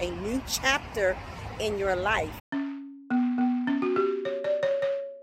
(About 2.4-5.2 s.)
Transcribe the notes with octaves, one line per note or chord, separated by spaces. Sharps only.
C#4
B3
B3
C#4
F#4
G4
C#5
D5
C#5
C#5